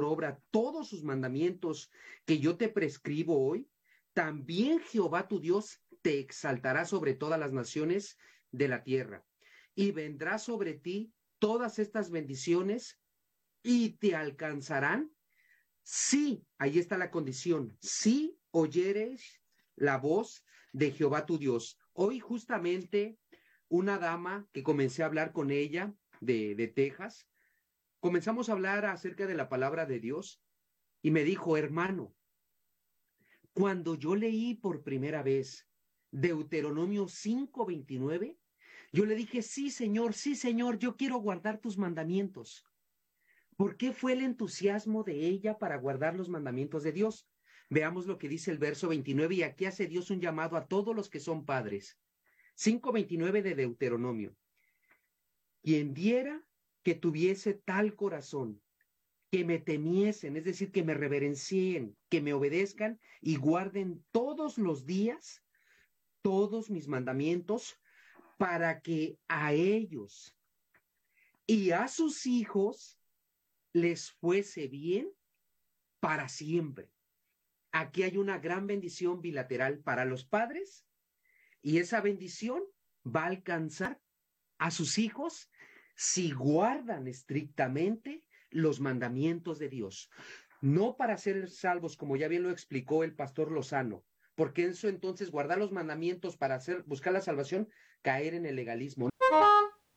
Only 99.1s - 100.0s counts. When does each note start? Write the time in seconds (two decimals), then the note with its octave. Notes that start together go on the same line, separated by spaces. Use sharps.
99.21 C5
99.31 D#4
99.41 G#4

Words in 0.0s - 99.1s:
obra todos sus mandamientos que yo te prescribo hoy, también Jehová tu Dios te exaltará sobre todas las naciones de la tierra y vendrá sobre ti todas estas bendiciones y te alcanzarán si, ahí está la condición, si oyeres la voz de Jehová tu Dios. Hoy justamente una dama que comencé a hablar con ella de, de Texas, comenzamos a hablar acerca de la palabra de Dios y me dijo, hermano, cuando yo leí por primera vez Deuteronomio 5:29, yo le dije, sí, Señor, sí, Señor, yo quiero guardar tus mandamientos. ¿Por qué fue el entusiasmo de ella para guardar los mandamientos de Dios? Veamos lo que dice el verso 29 y aquí hace Dios un llamado a todos los que son padres. 5.29 de Deuteronomio. Quien diera que tuviese tal corazón, que me temiesen, es decir, que me reverencien, que me obedezcan y guarden todos los días todos mis mandamientos para que a ellos y a sus hijos les fuese bien para siempre. Aquí hay una gran bendición bilateral para los padres y esa bendición va a alcanzar a sus hijos si guardan estrictamente los mandamientos de Dios. No para ser salvos, como ya bien lo explicó el pastor Lozano, porque eso entonces guardar los mandamientos para hacer, buscar la salvación, caer en el legalismo.